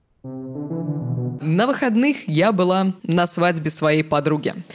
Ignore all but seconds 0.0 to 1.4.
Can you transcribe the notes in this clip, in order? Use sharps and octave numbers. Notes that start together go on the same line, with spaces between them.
C3
D3
E3
D3
B2
B2